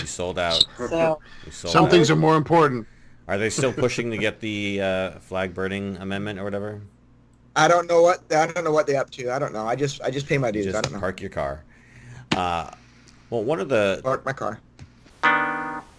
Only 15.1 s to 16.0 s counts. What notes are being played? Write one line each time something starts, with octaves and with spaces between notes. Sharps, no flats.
D#3 B3 D4